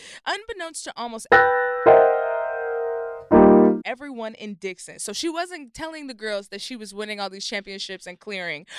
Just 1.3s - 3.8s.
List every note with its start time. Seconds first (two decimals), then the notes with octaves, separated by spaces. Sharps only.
1.32 B4 G5 E6 F#6 A6 A#6
1.86 A#4 C5 D#5 E5 F#5 G5
3.31 G3 A#3 D#4 F4